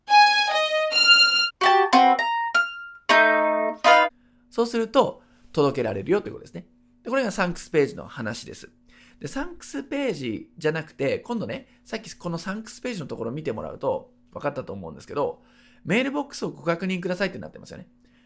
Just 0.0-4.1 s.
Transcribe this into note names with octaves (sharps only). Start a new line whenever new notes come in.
G#5
D#5
F6
F#4 G4 A5
C4 F#4 B4
A#5
F6
A3 D#4 G6
D#4 F4 B4 F5